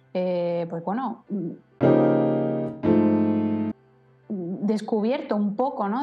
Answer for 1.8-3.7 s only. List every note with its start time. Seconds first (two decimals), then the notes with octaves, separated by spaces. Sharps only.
1.81 C#3 F3 A#3 D#4 G4
2.83 G#2 F3 A3